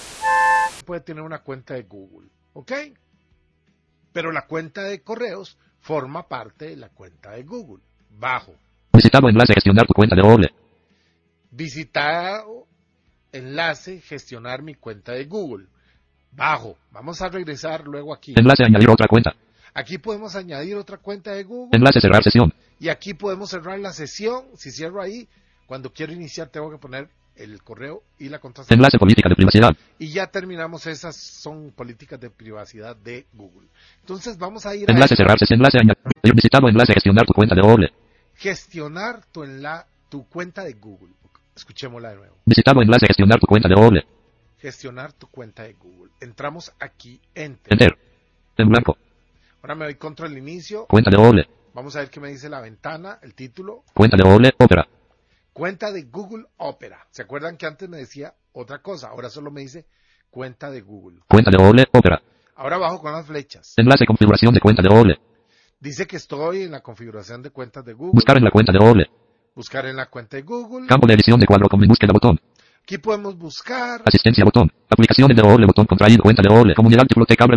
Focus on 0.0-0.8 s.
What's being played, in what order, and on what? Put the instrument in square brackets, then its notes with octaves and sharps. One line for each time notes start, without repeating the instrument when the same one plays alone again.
[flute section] C5 A5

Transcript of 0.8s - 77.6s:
puede tener una cuenta de Google, ¿ok? Pero la cuenta de correos forma parte de la cuenta de Google. Bajo. Visitado enlace gestionar tu cuenta de OLE. Visitar enlace gestionar mi cuenta de Google. Bajo. Vamos a regresar luego aquí. Enlace añadir otra cuenta. Aquí podemos añadir otra cuenta de Google. Enlace cerrar sesión. Y aquí podemos cerrar la sesión. Si cierro ahí, cuando quiero iniciar tengo que poner el correo y la contraseña. Enlace política de privacidad. Y ya terminamos. Esas son políticas de privacidad de Google. Entonces vamos a ir a Enlace cerrar sesión. Enlace añadir. Visitado enlace gestionar tu cuenta de OLE. gestionar tu, enla tu cuenta de Google. Escuchémosla de nuevo. Visitado enlace gestionar tu cuenta de OLE. Gestionar tu cuenta de Google. Entramos aquí, Enter. Enter. En blanco. Ahora me doy contra el inicio. Cuenta de OLE. Vamos a ver qué me dice la ventana, el título. Cuenta de OLE. Opera. Cuenta de Google Opera. ¿Se acuerdan que antes me decía otra cosa? Ahora solo me dice cuenta de Google. Cuenta de OLE. Opera. Ahora bajo con las flechas. Enlace configuración de cuenta de OLE. Dice que estoy en la configuración de cuentas de Google. Buscar en la cuenta de OLE. Buscar en la cuenta de Google. Campo de edición de cuadro con mi búsqueda botón. Aquí podemos buscar. Asistencia botón. Aplicaciones de OLE botón contraído. Cuenta de OLE. Comunidad abre